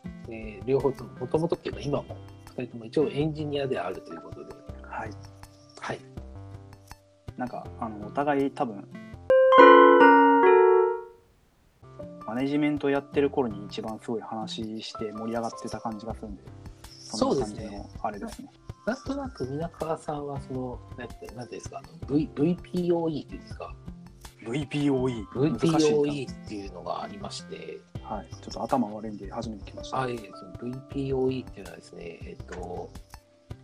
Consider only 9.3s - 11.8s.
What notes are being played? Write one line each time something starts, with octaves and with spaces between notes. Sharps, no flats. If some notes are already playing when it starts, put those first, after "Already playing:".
Already playing: C5
C6
C#4 F4 A4 B4 B5
C#4 A#4 A#5
F#4 A4